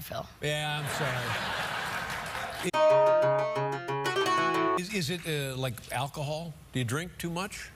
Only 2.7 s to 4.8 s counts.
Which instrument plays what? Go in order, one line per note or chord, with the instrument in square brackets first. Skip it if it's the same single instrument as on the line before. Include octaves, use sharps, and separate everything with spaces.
[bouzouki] A3 D#4
C#3
F3
C#3
A3
C#3
F3
C#3
A3 F#4
G4
A2 F#4
E3
A2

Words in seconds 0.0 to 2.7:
Phil. Yeah, I'm sorry.